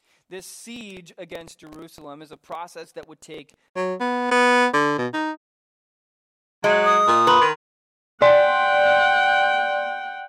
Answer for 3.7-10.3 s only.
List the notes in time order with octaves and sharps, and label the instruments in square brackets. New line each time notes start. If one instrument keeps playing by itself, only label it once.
[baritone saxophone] F#3
B3
B3
D3
B2
D#4
[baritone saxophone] F#3 [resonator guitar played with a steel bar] G#3 [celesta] D#5
[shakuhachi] D#6
[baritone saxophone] A#2
[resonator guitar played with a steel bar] B4 [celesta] A#5 C6
[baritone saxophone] D#3
[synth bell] D5 C6 [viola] F#5 G5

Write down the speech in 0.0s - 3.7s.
This siege against Jerusalem is a process that would take